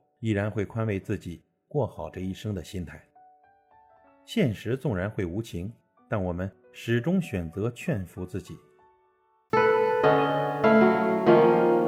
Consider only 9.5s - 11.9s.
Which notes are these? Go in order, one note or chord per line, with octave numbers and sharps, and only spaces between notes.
A4 B4
D3 C#4 D#5
A3 E4 F5
F#3
D#3 F3 A#3 C#4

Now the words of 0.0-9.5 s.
依然会宽慰自己过好这一生的心态。现实纵然会无情，但我们始终选择劝服自己。